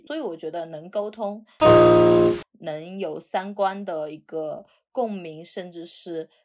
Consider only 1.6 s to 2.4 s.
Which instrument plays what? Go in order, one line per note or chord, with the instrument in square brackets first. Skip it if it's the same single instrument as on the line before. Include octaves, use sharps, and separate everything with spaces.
[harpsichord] A#1 D#4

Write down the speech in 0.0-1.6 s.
所以我觉得能沟通，